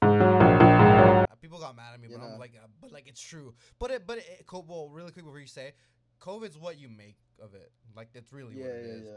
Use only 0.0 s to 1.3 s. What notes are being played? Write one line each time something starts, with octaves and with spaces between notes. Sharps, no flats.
G#2
F#3
A#1
A#1
G#2
F#3